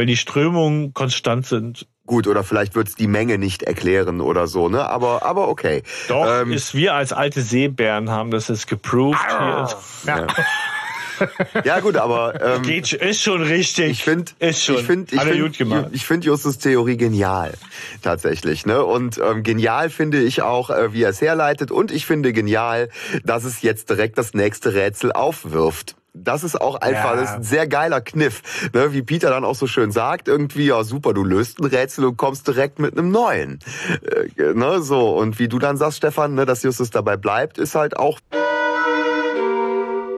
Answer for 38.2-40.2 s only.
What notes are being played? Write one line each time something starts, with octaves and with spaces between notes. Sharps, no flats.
D#4 B4 D5
E6
A#3 G4 A#4 B4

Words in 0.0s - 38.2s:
wenn die Strömungen konstant sind. Gut, oder vielleicht wird's die Menge nicht erklären oder so, ne? Aber, aber okay. Doch, ähm, ist wir als alte Seebären haben das jetzt geproved. Hier. Ja. ja gut, aber ähm, Geht, ist schon richtig. Ich finde, ist schon. Ich finde, ich finde, ich finde Justus Theorie genial tatsächlich. Ne? Und ähm, genial finde ich auch, äh, wie er es herleitet. Und ich finde genial, dass es jetzt direkt das nächste Rätsel aufwirft. Das ist auch einfach, Ja. das ist ein sehr geiler Kniff. Ne? Wie Peter dann auch so schön sagt, irgendwie, ja super, du löst ein Rätsel und kommst direkt mit einem neuen. Äh, ne? So, und wie du dann sagst, Stefan, ne, dass Justus dabei bleibt, ist halt auch